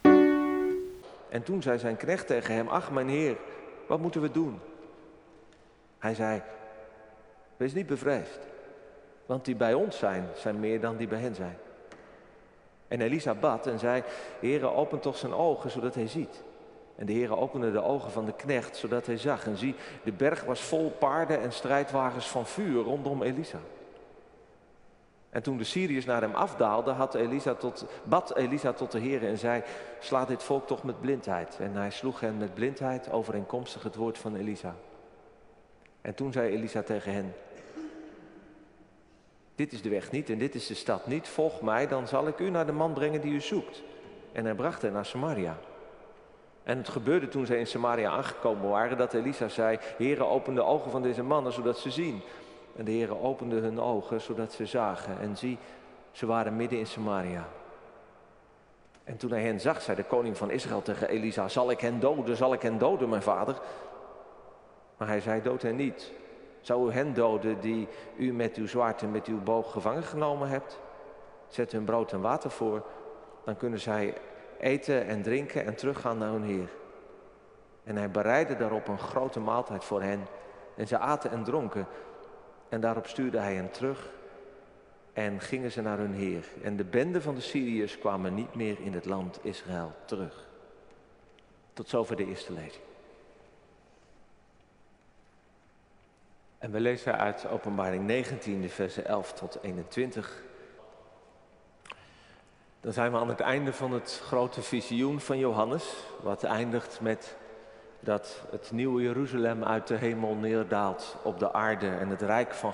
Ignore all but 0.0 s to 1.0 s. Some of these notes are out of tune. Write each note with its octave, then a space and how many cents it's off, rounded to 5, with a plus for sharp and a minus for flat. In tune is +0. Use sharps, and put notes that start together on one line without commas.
D4 +0 F#4 +0